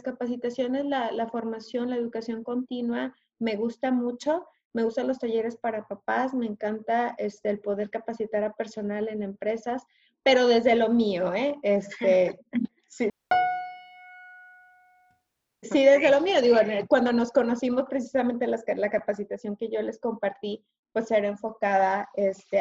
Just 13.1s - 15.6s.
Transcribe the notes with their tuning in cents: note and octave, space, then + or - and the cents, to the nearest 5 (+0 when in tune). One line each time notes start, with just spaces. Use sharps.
F#5 -25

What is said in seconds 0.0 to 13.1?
capacitaciones, la, formación, la educación continua, me gusta mucho. Me gustan los talleres para papás, me encanta este, el poder capacitar a personal en empresas, pero desde lo mío, ¿eh? Este, sí,